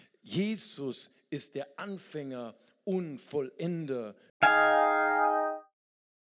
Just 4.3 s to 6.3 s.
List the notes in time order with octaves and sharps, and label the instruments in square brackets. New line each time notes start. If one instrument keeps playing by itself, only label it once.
[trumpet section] D#4 G#4 D#5 G5 [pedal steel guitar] F5 G#5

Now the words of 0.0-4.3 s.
Jesus ist der Anfänger und Vollender